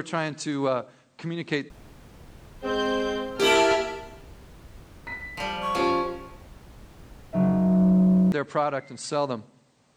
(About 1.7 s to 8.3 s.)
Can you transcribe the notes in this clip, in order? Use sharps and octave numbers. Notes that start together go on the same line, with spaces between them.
G#3 C4 C5 G6
A#3 E4 G4 E5 A5 F6
B6
F3 G3
C#6
F3 C#4 F4 G4 C5
F#1 F#3 D#4 E5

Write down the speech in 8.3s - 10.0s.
their product and sell them.